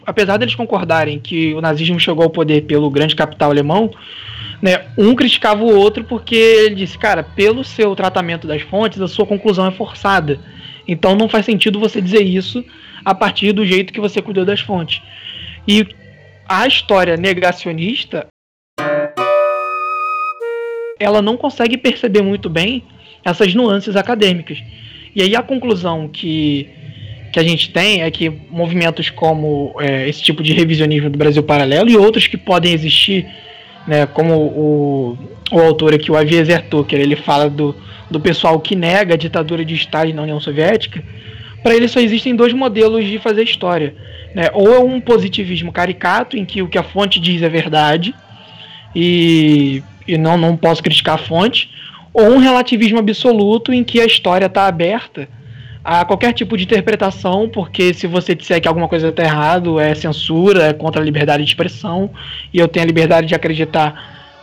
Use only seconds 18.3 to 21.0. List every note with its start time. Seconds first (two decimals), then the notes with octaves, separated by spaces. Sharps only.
18.78 D3 D#3 F3
19.17 F#4 B4 D5 D#6
20.40 A#4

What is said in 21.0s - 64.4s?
ela não consegue perceber muito bem essas nuances acadêmicas. E aí a conclusão que, que a gente tem é que movimentos como é, esse tipo de revisionismo do Brasil Paralelo e outros que podem existir, né, como o, o autor aqui, o Aviezer Tucker, ele fala do, do pessoal que nega a ditadura de Stalin na União Soviética, para ele só existem dois modelos de fazer história. Né? Ou é um positivismo caricato, em que o que a fonte diz é verdade, e, e não, não posso criticar a fonte, ou um relativismo absoluto em que a história está aberta a qualquer tipo de interpretação, porque se você disser que alguma coisa está errado, é censura, é contra a liberdade de expressão, e eu tenho a liberdade de acreditar